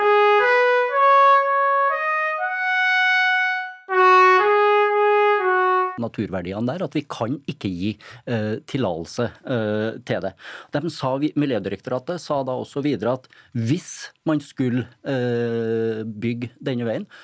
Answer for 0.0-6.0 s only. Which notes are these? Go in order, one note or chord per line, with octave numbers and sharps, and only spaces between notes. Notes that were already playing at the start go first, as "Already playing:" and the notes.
Already playing: G#4
B4
C#5
C#5
D#5
F#5
F#4
G#4
G#4
F#4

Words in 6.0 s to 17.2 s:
naturverdiene der at vi kan ikke gi eh, tillatelse eh, til det. De sa, Miljødirektoratet sa da også videre at hvis man skulle uh, bygge denne veien,